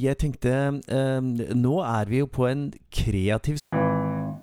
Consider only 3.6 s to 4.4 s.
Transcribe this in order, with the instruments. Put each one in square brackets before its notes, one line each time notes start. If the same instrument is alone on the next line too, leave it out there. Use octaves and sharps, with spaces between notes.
[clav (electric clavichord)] G#1 [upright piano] E3